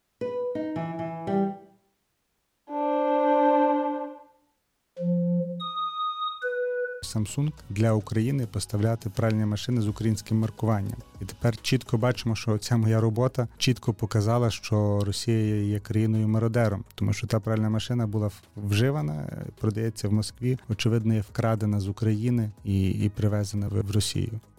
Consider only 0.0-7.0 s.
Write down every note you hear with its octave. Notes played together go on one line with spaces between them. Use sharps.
B4
D#4
E3
E3
G3
D4 C5
F3
D#6
B4